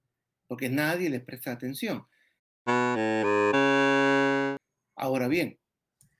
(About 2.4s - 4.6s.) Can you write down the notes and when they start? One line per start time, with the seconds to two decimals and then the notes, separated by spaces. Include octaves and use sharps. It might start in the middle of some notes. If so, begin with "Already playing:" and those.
2.67 B2
2.96 A2
3.24 G#2
3.53 C#3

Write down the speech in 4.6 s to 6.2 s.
Ahora bien,